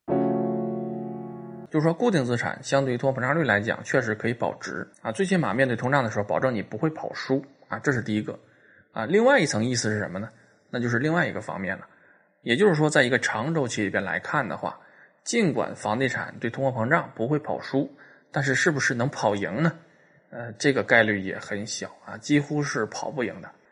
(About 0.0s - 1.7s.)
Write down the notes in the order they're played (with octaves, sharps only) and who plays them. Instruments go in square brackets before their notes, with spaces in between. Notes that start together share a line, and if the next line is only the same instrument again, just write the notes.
[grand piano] C#3 F3 A3 C#4 F#4